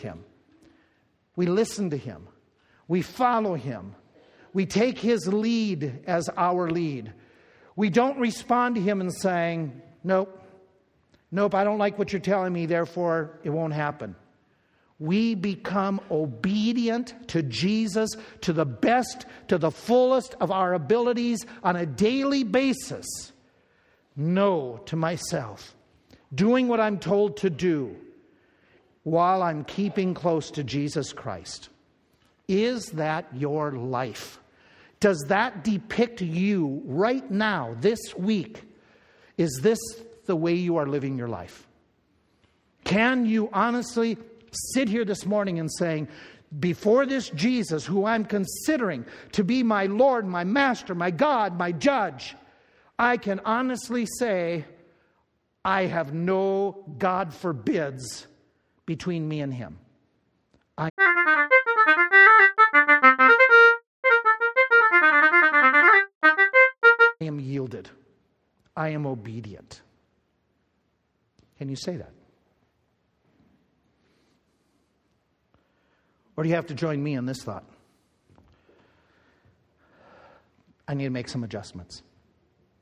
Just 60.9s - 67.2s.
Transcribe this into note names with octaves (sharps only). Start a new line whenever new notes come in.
G4
F4
F4
D#4
D4
C5
A#4
A4
D#4
F4
G4
A4
G4
A4
D4
D4
C4
C4
A#4
C5
A#4
C5
A#4
A4
A#4
C5
A#4
A4
F4
D#4
D4
D#4
F4
D#4
D4
C4
D4
F4
A4
G4
D#4
G4
C5
A#4
A#4